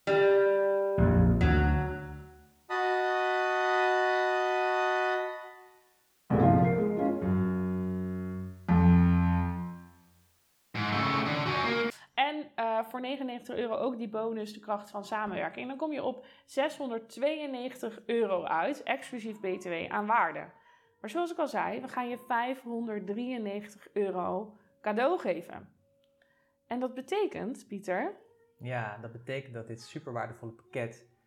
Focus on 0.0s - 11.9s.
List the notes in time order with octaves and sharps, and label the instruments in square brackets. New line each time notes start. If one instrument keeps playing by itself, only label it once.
[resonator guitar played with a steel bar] G3
[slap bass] A#1 F2
[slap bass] D2 [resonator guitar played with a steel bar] F#3
[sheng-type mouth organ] F#4 D#5 A5 B5 D#6
[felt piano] G1 C2 A#2 B3 G#4 A4
F3 F4
A#4 C7
G#3
C#4 F4
[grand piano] F#2
F2
[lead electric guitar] G#2
C#3 A3
D3
F#4 G#5
A#3